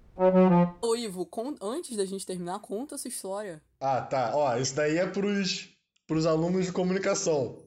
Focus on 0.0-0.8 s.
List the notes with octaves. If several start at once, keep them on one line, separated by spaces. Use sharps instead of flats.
F#3
F#3
F3